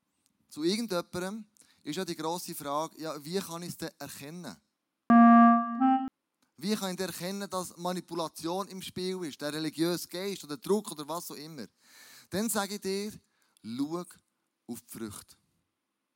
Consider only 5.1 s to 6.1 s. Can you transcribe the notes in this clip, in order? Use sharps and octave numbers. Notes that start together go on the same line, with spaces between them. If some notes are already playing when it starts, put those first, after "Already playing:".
Already playing: A#3
C4